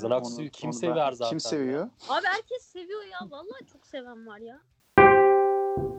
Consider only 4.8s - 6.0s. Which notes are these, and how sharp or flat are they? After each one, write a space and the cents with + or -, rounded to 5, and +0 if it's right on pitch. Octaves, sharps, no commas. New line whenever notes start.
G4 +0 C5 +0